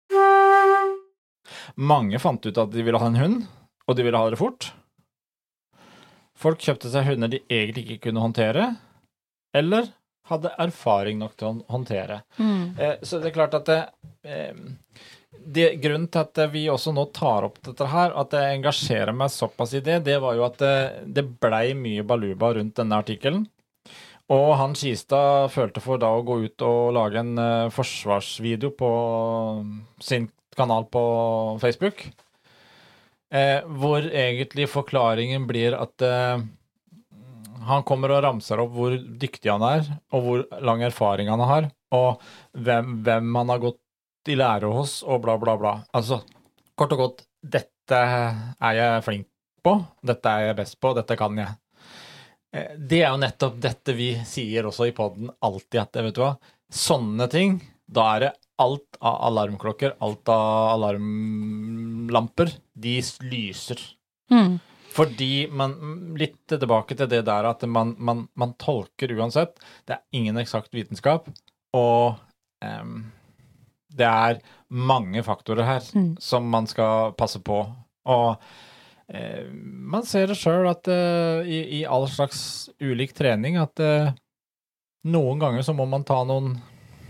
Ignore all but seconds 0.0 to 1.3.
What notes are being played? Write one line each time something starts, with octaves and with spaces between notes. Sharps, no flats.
G4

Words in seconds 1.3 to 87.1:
Mange fant ut at de ville ha en hund, og de ville ha det fort. Folk kjøpte seg hunder de egentlig ikke kunne håndtere, eller hadde erfaring nok til å håndtere. mm. Eh, så det er klart at det, eh, det, Grunnen til at vi også nå tar opp dette her, at jeg engasjerer meg såpass i det, det var jo at det, det blei mye baluba rundt denne artikkelen. Og han Skistad følte for da å gå ut og lage en uh, forsvarsvideo på sin kanal på Facebook. Eh, hvor egentlig forklaringen blir at eh, han kommer og ramser opp hvor dyktig han er, og hvor lang erfaring han har, og hvem, hvem han har gått i lære hos, og bla, bla, bla. Altså, kort og godt, dette er jeg flink på, dette er jeg best på, dette kan jeg. Eh, Det er jo nettopp dette vi sier også i poden alltid, at vet du hva, sånne ting, da er det alt av alarmklokker, alt av alarmlamper, de lyser. Mm. Fordi man Litt tilbake til det der at man, man, man tolker uansett. Det er ingen eksakt vitenskap, og em, det er mange faktorer her Mm. som man skal passe på. Og eh, man ser det sjøl at eh, i, i all slags ulik trening at eh, noen ganger så må man ta noen